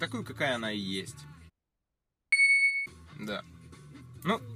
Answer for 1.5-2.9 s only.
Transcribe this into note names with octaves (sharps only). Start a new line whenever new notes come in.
C#7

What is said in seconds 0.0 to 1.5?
такую, какая она и есть.